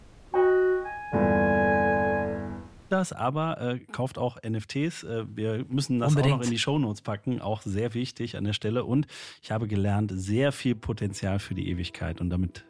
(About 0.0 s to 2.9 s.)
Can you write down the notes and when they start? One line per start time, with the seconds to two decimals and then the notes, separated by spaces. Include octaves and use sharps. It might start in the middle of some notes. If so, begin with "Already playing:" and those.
0.34 F#4 D#5 G5
0.85 G#5
1.13 E2 G2 A#2 D3